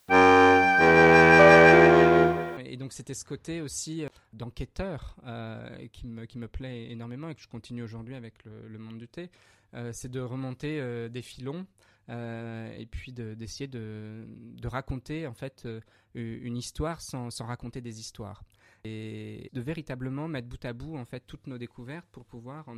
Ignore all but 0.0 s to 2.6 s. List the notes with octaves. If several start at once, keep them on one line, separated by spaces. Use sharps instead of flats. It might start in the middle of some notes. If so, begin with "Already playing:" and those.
F#2 G5
E2
D5
F4